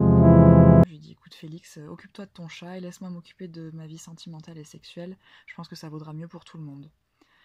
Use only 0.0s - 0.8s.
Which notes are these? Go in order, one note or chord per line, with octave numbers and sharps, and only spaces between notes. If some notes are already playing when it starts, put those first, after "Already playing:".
Already playing: E2 C3 F3 G#3
E3 E4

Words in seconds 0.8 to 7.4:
Je lui dis écoute Félix, occupe-toi de ton chat et laisse-moi m'occuper de ma vie sentimentale et sexuelle. Je pense que ça vaudra mieux pour tout le monde.